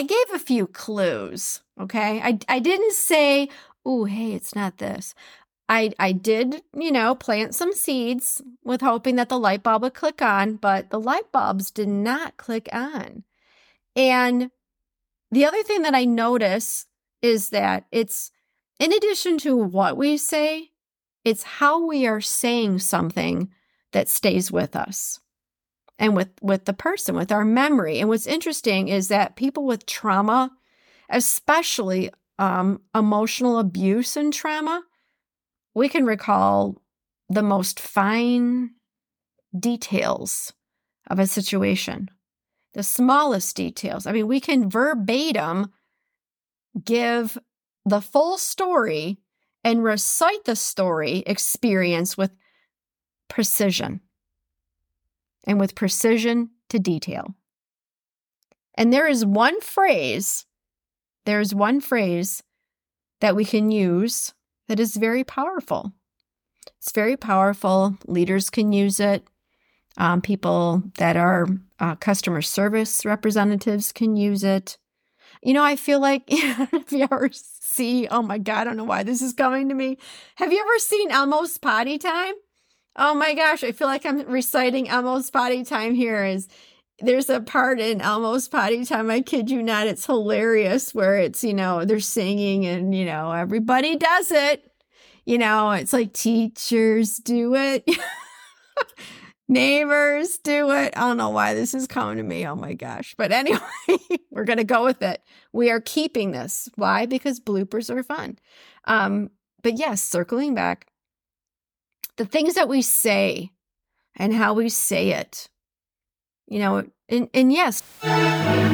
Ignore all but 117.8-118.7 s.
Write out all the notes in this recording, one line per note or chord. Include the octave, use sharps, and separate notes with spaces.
D#3 E4 A4 F#5 A5 E6
G#2 E3 A3 D#4 F#4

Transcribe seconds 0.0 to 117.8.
gave a few clues. Okay. I, I didn't say, oh, hey, it's not this. I I did, you know, plant some seeds with hoping that the light bulb would click on, but the light bulbs did not click on. And the other thing that I notice is that it's in addition to what we say, it's how we are saying something that stays with us and with with the person with our memory and what's interesting is that people with trauma especially um, emotional abuse and trauma we can recall the most fine details of a situation, the smallest details. I mean, we can verbatim give the full story and recite the story experience with precision and with precision to detail. And there is one phrase, there's one phrase that we can use that is very powerful. It's very powerful. Leaders can use it. Um, people that are uh, customer service representatives can use it. You know, I feel like if you ever see, oh my God, I don't know why this is coming to me. Have you ever seen Elmo's potty time? Oh my gosh, I feel like I'm reciting Elmo's potty time here. Is there's a part in Elmo's potty time, I kid you not, it's hilarious where it's, you know, they're singing and, you know, everybody does it. You know, it's like teachers do it. Neighbors do it. I don't know why this is coming to me. Oh my gosh. But anyway, we're going to go with it. We are keeping this. Why? Because bloopers are fun. Um, but yes, circling back, the things that we say and how we say it, you know, and, and yes,